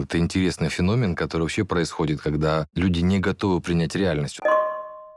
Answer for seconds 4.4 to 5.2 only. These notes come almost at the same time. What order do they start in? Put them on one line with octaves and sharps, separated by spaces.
G#5 D#5 C6 C#6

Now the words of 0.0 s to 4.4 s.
Это интересный феномен, который вообще происходит, когда люди не готовы принять реальность.